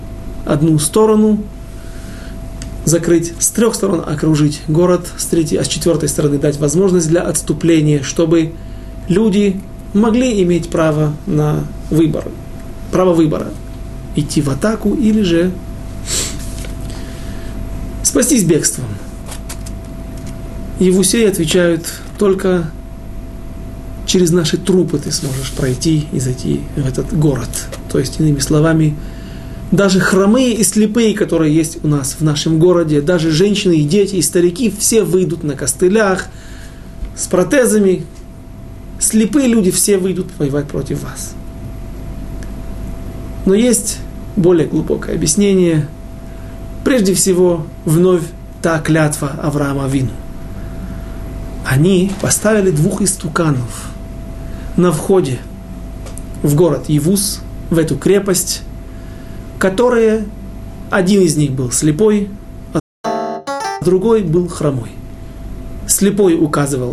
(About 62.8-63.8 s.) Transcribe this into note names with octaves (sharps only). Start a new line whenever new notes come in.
D#2 A3
C#4
G4 A4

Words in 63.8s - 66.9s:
другой был хромой. Слепой указывал